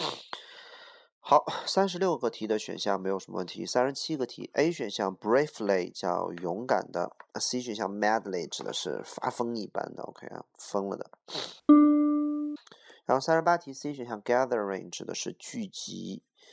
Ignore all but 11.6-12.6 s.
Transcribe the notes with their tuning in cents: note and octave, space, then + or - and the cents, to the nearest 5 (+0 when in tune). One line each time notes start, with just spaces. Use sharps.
D4 +15